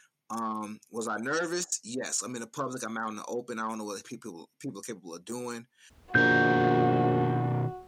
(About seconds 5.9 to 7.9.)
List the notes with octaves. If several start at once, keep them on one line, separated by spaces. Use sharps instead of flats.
A#1 B2 D#3 F#4 A#4 G6